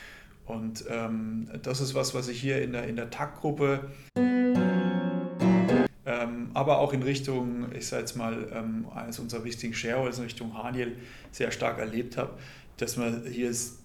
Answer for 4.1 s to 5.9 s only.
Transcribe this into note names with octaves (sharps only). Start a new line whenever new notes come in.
B3
F3 F#3 C#4
A#2 E3 F#3 E4 F4
C3 F3 G#3 A#3 B3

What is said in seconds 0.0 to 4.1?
Und ähm, das ist was, was ich hier in der, in der TAG-Gruppe,